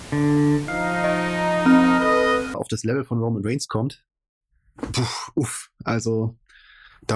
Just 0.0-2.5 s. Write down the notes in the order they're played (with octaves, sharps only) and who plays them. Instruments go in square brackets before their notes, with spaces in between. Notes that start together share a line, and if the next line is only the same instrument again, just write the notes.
[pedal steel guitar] D3
[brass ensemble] F3 D#4 [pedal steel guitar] F5
[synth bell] D#5
C4 F6
[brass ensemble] A4 B4 D#5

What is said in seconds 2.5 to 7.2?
auf das Level von Roman Reigns kommt, puh, uff, also da